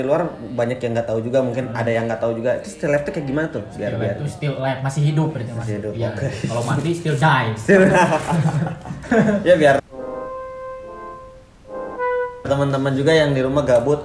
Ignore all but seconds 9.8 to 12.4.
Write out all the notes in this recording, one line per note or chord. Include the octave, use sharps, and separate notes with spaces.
D2 C3 D#3 G#3 B3 C5
G#2 F3 A3
A1 G2 D#3 G#3 C5
B4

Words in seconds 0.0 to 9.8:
luar banyak yang nggak tahu juga mungkin ada yang nggak tahu juga. Itu still life tuh kayak gimana tuh? Biar still biar itu still life masih hidup berarti Masih masih hidup, Iya. oke. kalau mati still die. Ya biar